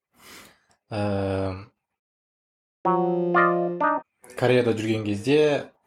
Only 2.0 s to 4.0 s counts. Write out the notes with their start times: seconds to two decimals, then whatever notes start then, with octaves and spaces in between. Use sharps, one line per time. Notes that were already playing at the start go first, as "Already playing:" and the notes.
2.85 F3 F#3
3.34 F4 D5 D#5
3.81 D4 D#4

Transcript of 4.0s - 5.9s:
кореяда жүрген кезде